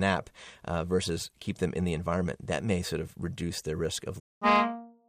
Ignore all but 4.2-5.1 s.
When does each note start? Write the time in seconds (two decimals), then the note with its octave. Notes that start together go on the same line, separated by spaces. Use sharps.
4.44 G#3 A#3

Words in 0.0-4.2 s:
nap, uh, versus keep them in the environment, that may sort of reduce their risk of